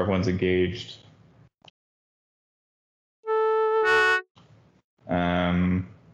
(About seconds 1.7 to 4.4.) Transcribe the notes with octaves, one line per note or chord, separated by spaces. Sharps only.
A4
F#4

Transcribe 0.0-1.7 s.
everyone's engaged.